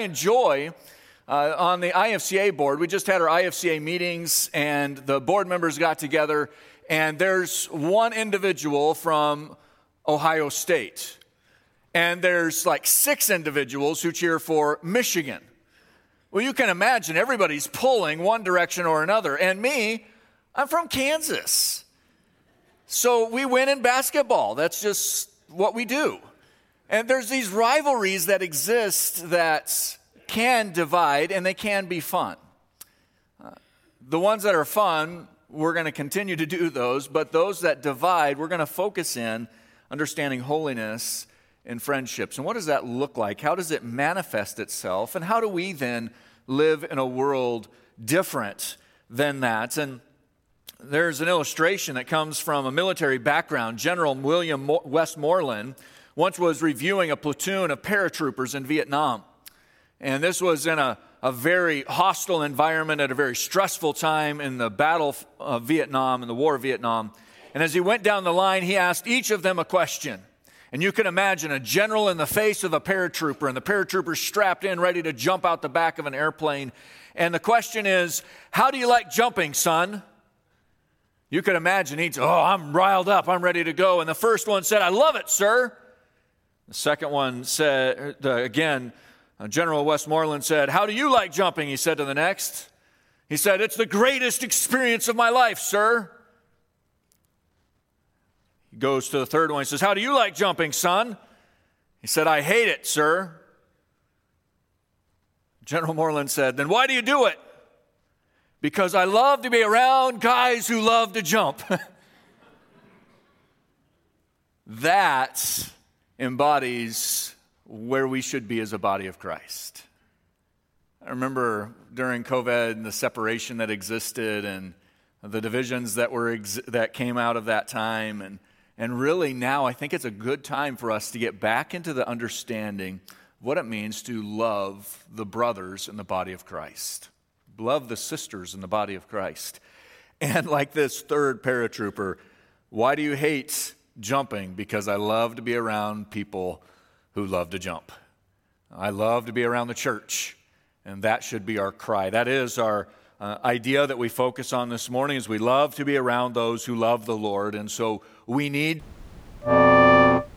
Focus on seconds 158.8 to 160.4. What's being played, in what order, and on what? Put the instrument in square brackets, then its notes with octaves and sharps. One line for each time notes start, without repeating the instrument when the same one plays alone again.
[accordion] F2 B2 [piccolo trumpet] D5